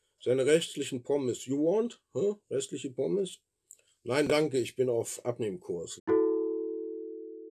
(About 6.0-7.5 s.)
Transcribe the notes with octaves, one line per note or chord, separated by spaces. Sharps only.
E4 F#4 A4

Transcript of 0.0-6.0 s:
Seine restlichen Pommes. You want? Huh? Restliche Pommes? Nein, danke, ich bin auf Abnehmkurs.